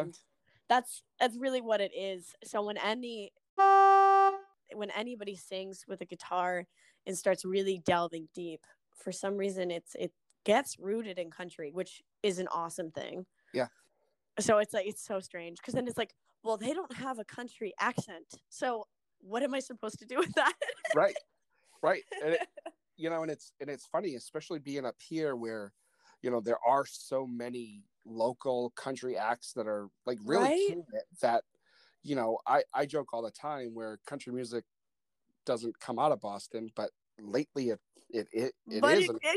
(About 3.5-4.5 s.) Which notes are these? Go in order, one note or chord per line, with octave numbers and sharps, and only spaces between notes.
G4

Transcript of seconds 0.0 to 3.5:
And that's that's really what it is. So when any